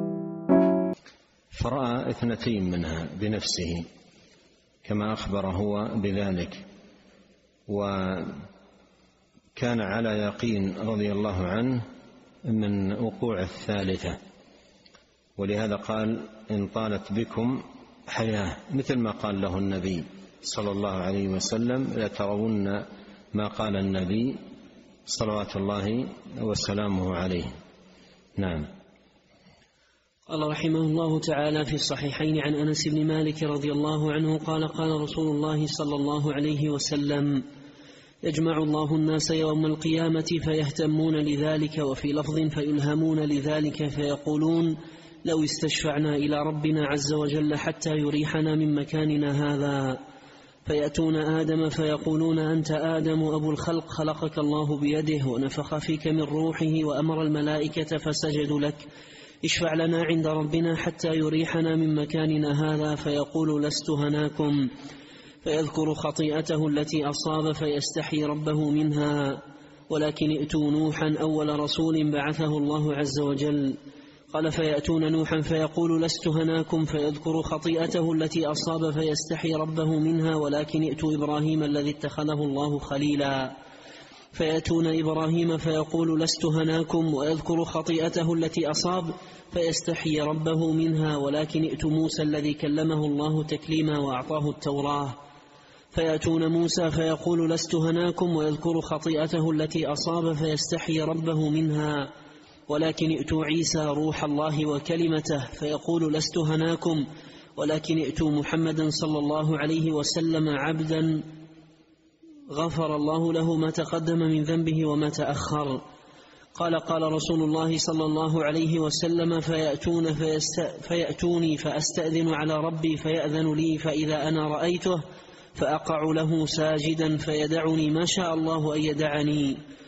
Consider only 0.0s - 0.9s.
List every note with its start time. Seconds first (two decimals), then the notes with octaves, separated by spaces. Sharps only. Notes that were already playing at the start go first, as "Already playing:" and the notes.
Already playing: E3 G3 E4
0.49 F#3 C#4 E4